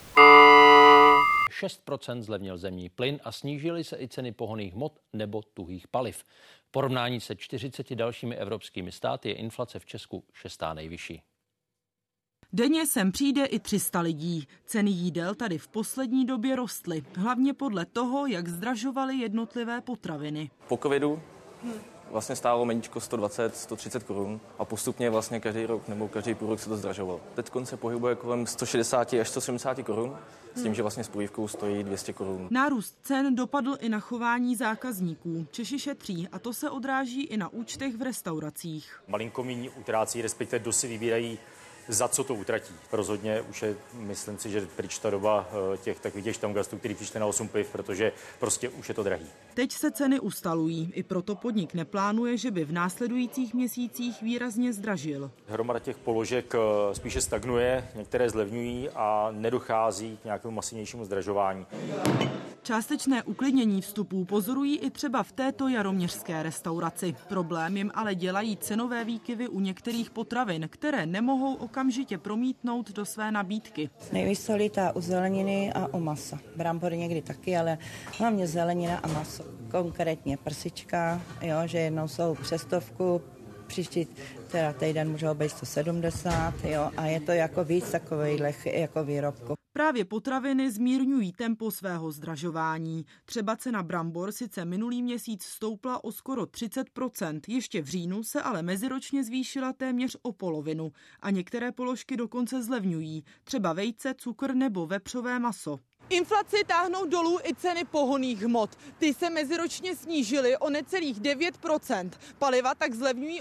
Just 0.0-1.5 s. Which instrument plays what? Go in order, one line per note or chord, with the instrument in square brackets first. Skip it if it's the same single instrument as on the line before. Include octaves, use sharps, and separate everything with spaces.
[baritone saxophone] D3 [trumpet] B5 [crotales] D6 D#6 C7